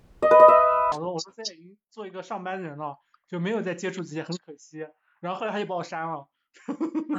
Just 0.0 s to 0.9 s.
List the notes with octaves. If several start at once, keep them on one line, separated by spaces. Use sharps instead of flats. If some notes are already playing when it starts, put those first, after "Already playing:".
D#5
B4
D#5
E5